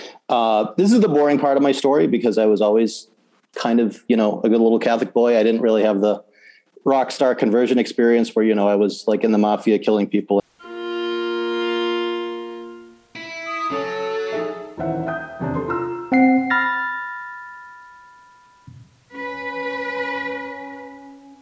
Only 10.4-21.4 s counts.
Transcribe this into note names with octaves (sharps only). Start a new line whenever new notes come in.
A#3 F4
E4
D#6
F#3 C#4 A4
D#4 G#4 E5
D#1 D#3 E3 C5 E5 F#5
E5 G5 D#6 G6
E1 D#2 C3 D4
A4 C6
F4 A#5 E6
C4 F#5 C7
B5 F6 A6 A#6
C#4 B4